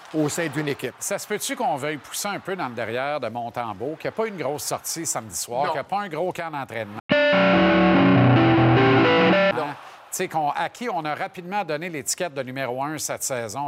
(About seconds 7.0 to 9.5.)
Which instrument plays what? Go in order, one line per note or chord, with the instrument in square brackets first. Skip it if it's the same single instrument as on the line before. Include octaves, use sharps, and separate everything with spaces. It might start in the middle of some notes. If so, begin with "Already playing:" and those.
[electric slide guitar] C#4 D5
F#3
E4
F#3
C#4
B2
E4
B2
C#4 G4
E4
B4
F#3
D5